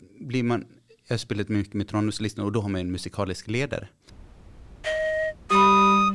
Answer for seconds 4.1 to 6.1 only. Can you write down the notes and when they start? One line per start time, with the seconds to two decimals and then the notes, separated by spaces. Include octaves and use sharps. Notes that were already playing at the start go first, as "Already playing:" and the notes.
4.85 D#5
5.50 G3 G4 B5 D#6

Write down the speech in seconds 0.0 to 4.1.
blir man jeg har spilt mye med Trondheimslisten, og da har man en musikalisk leder